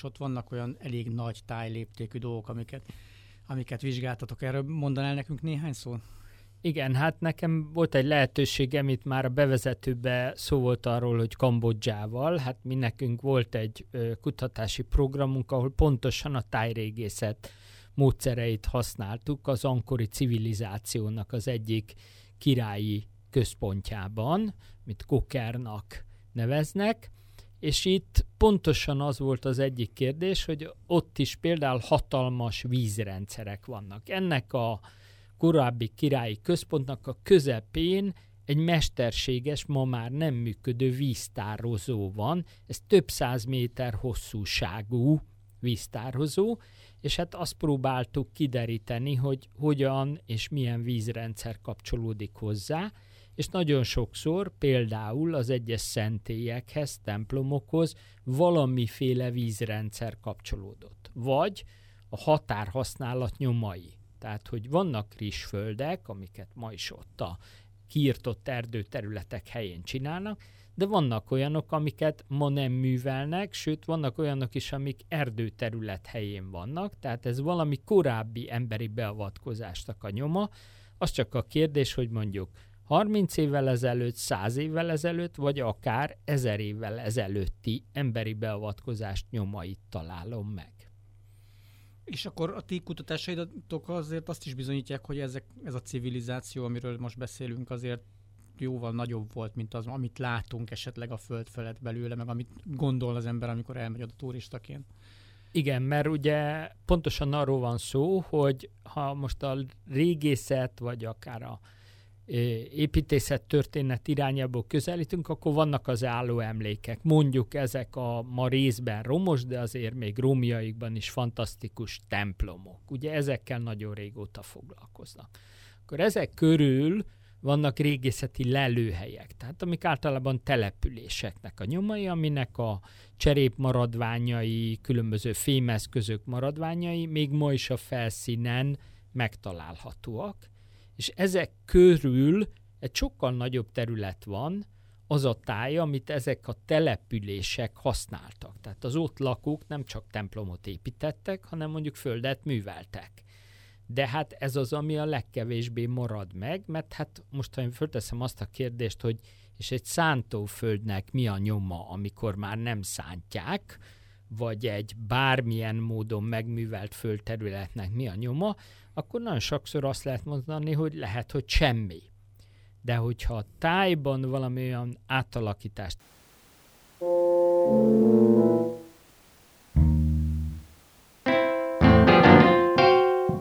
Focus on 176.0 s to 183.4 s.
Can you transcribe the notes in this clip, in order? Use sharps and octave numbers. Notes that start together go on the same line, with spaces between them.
F3
C#2 A3
A#2
E3
D#2
C4 E4
E2 A2 C4
F3 G3 B3 G4 G#4
F#2 D#3 F3 A#3 B3 D4
C4 F4
F#4 C5 F5 G5